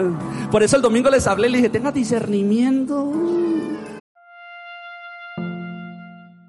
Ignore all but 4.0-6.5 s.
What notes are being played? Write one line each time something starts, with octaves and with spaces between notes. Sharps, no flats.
F5
F3 A3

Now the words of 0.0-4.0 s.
¿eh? Por eso el domingo les hablé y le dije, tenga discernimiento.